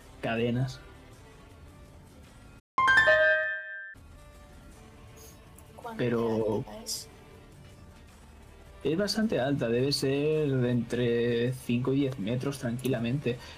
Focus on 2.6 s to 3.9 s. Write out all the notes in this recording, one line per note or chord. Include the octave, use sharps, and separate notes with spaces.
C6
G6
A6
D#5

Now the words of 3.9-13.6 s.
¿Cuánto Pero- es? Es bastante alta, debe ser de entre 5 y 10 metros tranquilamente.